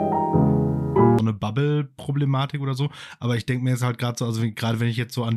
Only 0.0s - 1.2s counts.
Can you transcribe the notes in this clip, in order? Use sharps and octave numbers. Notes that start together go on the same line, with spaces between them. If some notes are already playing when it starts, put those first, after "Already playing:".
Already playing: G2 E3 G#3 C#5 D#5 E5 G5
G5 A#5
E2 C#3 G#3
A#2 G3 G#5 B5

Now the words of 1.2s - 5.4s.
eine Bubble-Problematik oder so. Aber ich denke mir jetzt halt gerade so, also gerade wenn ich jetzt so an